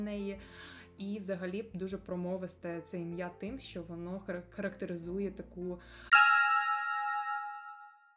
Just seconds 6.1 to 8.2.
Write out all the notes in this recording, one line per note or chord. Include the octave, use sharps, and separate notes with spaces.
G#5 E6 F6 A#6